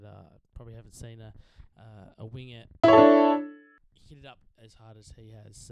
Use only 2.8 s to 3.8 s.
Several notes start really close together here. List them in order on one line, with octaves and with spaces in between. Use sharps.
E4 C#5 A4 D4